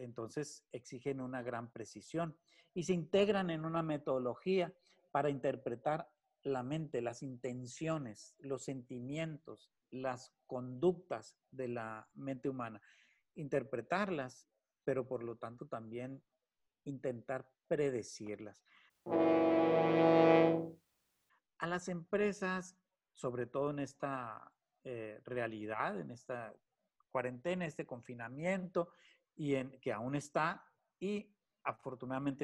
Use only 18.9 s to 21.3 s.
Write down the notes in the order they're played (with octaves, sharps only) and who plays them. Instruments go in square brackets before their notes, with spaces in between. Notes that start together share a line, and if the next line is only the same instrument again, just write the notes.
[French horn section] F#2 A#2 E3